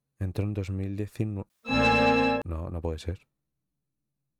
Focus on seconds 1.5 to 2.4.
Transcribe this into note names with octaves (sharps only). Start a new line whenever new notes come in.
A1 A#3 C4 D5 G#5 E6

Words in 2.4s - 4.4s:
No, no puede ser.